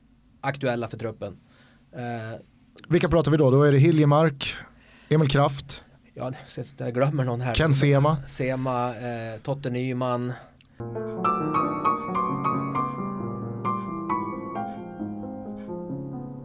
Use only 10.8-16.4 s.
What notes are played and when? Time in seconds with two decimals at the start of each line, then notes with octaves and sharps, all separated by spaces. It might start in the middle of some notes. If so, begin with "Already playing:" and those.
Already playing: A#2
10.95 A3
11.17 F#3
11.24 D6 E6
11.40 D#3
11.54 C#6 D#6
11.63 D4
11.85 A#3 C#6 D#6
12.08 F#3
12.15 C6 D6
12.29 C#3
12.44 C#6 D#6
12.53 C#3
12.75 B3 C6 D6
12.98 G3
13.20 A#2
13.42 A#2
13.65 G3 C6 D6
13.88 E3
14.09 G#2 B5 C#6
14.32 C4
14.54 G#3 F5 G5
14.77 F3
14.99 G#2
15.23 C4
15.45 G#3
15.68 F3
15.90 C#3
16.13 B3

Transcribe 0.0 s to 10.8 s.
aktuella för truppen. Eh, Vilka pratar vi då? Då är det Hiljemark, Emil Kraft, ja, jag glömmer någon här. Ken Sema. Sema, eh, Totte Nyman,